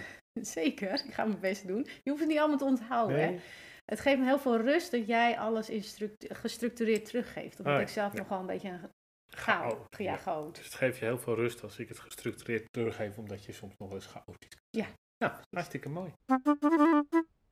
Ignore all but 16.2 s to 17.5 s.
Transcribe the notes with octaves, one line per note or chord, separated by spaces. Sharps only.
C4
D4
D4
E4
D4
E4
D4
E4